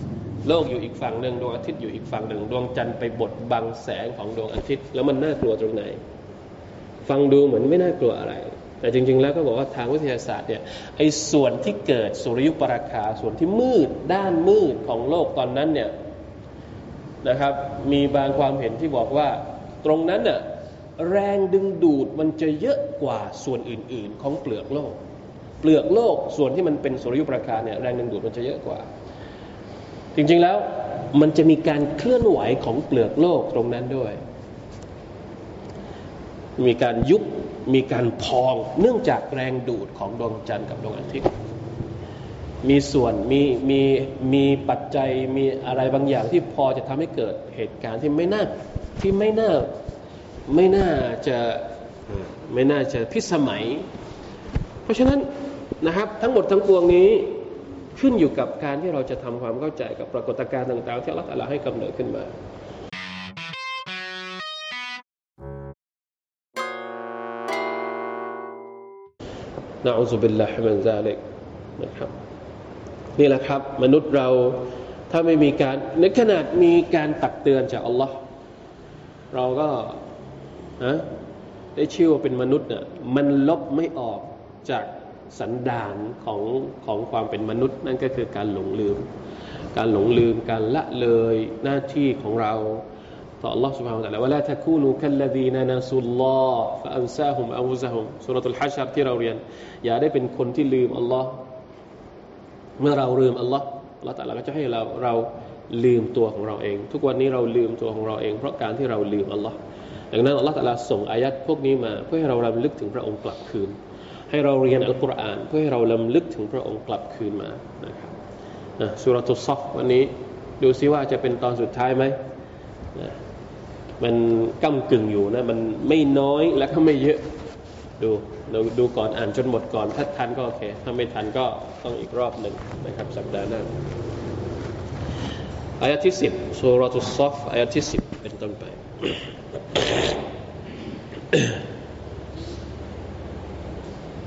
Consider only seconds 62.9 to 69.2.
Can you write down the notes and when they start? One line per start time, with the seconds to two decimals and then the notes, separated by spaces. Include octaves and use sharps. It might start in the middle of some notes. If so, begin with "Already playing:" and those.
62.93 F#2
63.37 E3
63.54 C5
63.88 F#3
64.40 D#5
64.72 B3
65.39 C#2
66.56 A#2 F#4 C5 C#5 D#6
67.48 E4 G4 G#4 B5 C7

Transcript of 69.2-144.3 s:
นะอุบิลลาฮิมันซาล็กนะครับนี่แหละครับ มนุษย์เราถ้าไม่มีการในขนาดมีการตักเตือนจากอัลลอฮ์เราก็นะได้ชื่อว่าเป็นมนุษย์เนี่ยมันลบไม่ออกจากสันดานของของความเป็นมนุษย์ นั่นก็คือการหลงลืมการหลงลืมการละเลยหน้าที่ของเรา ต่อ Allah سبحانه และ تعالى ว่าละตะคูนูคัลลดีนานาสุลลอฮ์ฟะอันซาฮุมอัลซะฮุมสุรทูลฮัชรที่เราเรียน อย่าได้เป็นคนที่ลืมอัลลอฮ์เมื่อเราลืมอัลลอฮ์อัลลอฮ์แต่ละก็จะให้เราเราลืมตัวของเราเอง ทุกวันนี้เราลืมตัวของเราเอง เพราะการที่เราลืมอัลลอฮ์ดังนั้นอัลลอฮ์แต่ละส่งอายัดพวกนี้มา เพื่อให้เรารำลึกถึงพระองค์กลับคืนให้เราเรียนอัลกุรอาน เพื่อให้เราลำลึกถึงพระองค์กลับคืนมานะครับสุรตุซอฟวันนี้ดูซิว่าจะเป็นตอนสุดท้ายไหมนะมันก้ากึ่งอยู่นะมันไม่น้อยและก็ไม่เยอะดูเราดูก่อนอ่านจนหมดก่อน ถ้าทันก็โอเค ถ้าไม่ทันก็ต้องอีกรอบหนึ่งนะครับ สัปดาห์หน้าอายะที่สิบสุรตุซอฟอายะที่สิบเป็นต้นไป